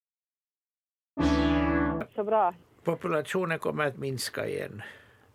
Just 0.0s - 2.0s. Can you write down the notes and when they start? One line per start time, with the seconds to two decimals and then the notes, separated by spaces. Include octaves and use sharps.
1.17 D2 E3 C#4 D4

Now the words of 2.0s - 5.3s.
inte så bra. populationen kommer att minska igen.